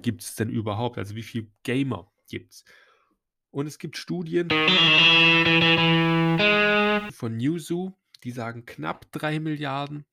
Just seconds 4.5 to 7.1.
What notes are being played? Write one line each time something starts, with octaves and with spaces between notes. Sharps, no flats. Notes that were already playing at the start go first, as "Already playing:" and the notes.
D#3
F#3
E3
D#3
E3
E3
E3
E3
G#3